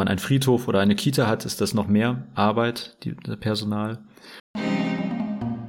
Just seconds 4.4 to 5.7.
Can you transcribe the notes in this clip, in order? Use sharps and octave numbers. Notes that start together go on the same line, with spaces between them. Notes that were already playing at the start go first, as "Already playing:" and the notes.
C#3 F3 G#3 C4 D#4 G4
G3
G#3
G3
A#3
G#3
A#2 A#3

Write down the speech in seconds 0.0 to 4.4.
man einen Friedhof oder eine Kita hat, ist das noch mehr Arbeit, die, Personal.